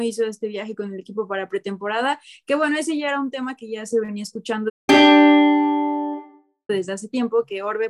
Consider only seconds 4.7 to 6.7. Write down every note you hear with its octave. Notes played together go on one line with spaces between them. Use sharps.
D4 G4